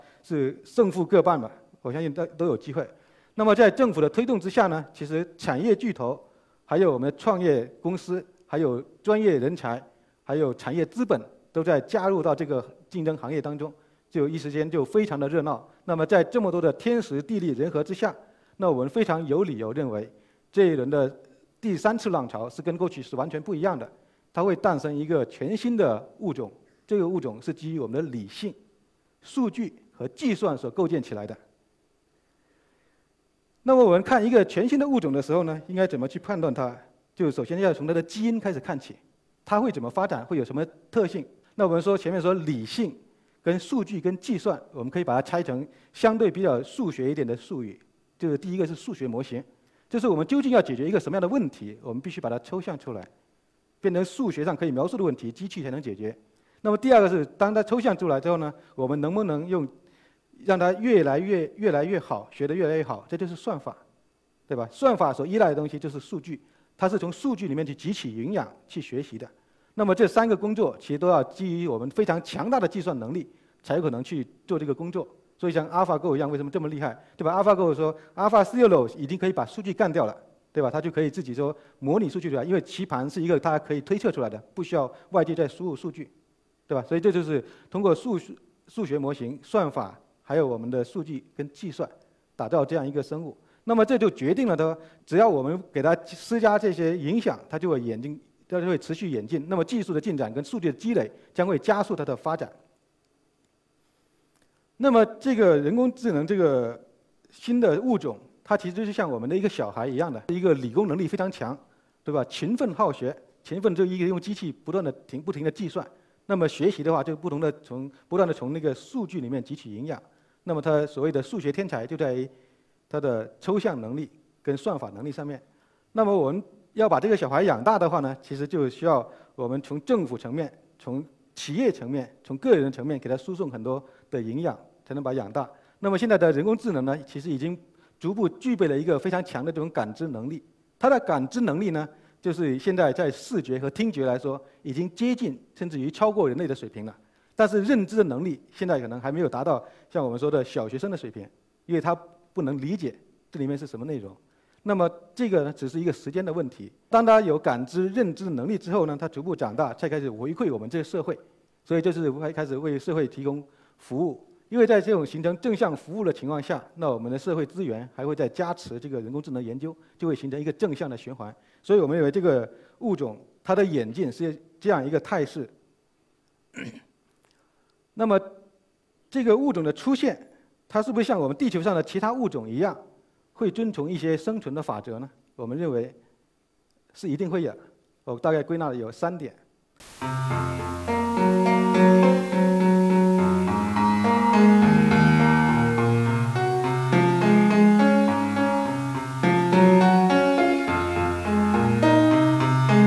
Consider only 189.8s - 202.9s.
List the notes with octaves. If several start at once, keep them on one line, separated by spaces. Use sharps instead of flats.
C3
F2
F2
A#3
F#3
A#3
F#3
C4
F#3
F#3
F#3
F2
G#2
G#2
A#3
G#3
D#2
D#2
A#3
A#2
A#2
C3
F#4
C3
F3
G#3
G#3
C#4
G#2
C#4
C3
C3
F3
F#3
F#4
C#4
F4
F2
F2
G#3
A#2
D#4
C3
C3
G#3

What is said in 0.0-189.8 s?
是胜负各半吧。我相信都都有机会。那么在政府的推动之下呢，其实产业巨头，还有我们创业公司，还有专业人才，还有产业资本，都在加入到这个竞争行业当中。就一时间就非常的热闹。那么在这么多的天时地利人和之下，那我们非常有理由认为，这一轮的第三次浪潮是跟过去是完全不一样的。它会诞生一个全新的物种，这个物种是基于我们的理性、数据和计算所构建起来的。那么我们看一个全新的物种的时候呢，应该怎么去判断它？就首先要从它的基因开始看起，它会怎么发展，会有什么特性？那我们说前面说理性。跟数据跟计算，我们可以把它拆成相对比较数学一点的术语。就是第一个是数学模型，就是我们究竟要解决一个什么样的问题，我们必须把它抽象出来，变成数学上可以描述的问题，机器才能解决。那么第二个是，当它抽象出来之后呢，我们能不能用让它越来越越来越好，学得越来越好？这就是算法，对吧？算法所依赖的东西就是数据，它是从数据里面去汲取营养去学习的。那么这三个工作其实都要基于我们非常强大的计算能力，才有可能去做这个工作。所以像 AlphaGo 一样，为什么这么厉害？对吧？AlphaGo 说 AlphaZero 已经可以把数据干掉了，对吧？它就可以自己说模拟数据出来，因为棋盘是一个它可以推测出来的，不需要外界再输入数据，对吧？所以这就是通过数数学模型、算法，还有我们的数据跟计算，打造这样一个生物。那么这就决定了它，只要我们给它施加这些影响，它就会眼睛。它就会持续演进，那么技术的进展跟数据的积累将会加速它的发展。那么这个人工智能这个新的物种，它其实就是像我们的一个小孩一样的，一个理工能力非常强，对吧？勤奋好学，勤奋就一个用机器不断的停不停的计算。那么学习的话，就不同的从不断的从那个数据里面汲取营养。那么他所谓的数学天才就在于他的抽象能力跟算法能力上面。那么我们。要把这个小孩养大的话呢，其实就需要我们从政府层面、从企业层面、从个人层面给他输送很多的营养，才能把他养大。那么现在的人工智能呢，其实已经逐步具备了一个非常强的这种感知能力。它的感知能力呢，就是现在在视觉和听觉来说，已经接近甚至于超过人类的水平了。但是认知的能力现在可能还没有达到像我们说的小学生的水平，因为他不能理解这里面是什么内容。那么这个呢，只是一个时间的问题。当他有感知、认知能力之后呢，他逐步长大，才开始回馈我们这个社会。所以就是会开始为社会提供服务。因为在这种形成正向服务的情况下，那我们的社会资源还会再加持这个人工智能研究，就会形成一个正向的循环。所以我们认为这个物种它的演进是这样一个态势。那么这个物种的出现，它是不是像我们地球上的其他物种一样？会遵从一些生存的法则呢？我们认为是一定会有。我大概归纳的有三点。